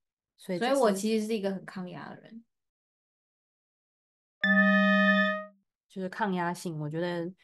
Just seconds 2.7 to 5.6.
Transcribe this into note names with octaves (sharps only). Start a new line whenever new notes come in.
G3 D#5 A6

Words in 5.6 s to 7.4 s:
就是抗压性，我觉得，